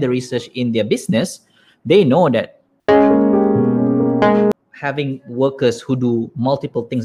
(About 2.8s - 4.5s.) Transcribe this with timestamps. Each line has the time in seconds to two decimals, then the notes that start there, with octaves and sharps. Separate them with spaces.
2.88 G#3 C#4
3.10 A#3
3.33 G4
3.55 B2
3.77 C#4
4.00 A#3
4.22 G#3 A#3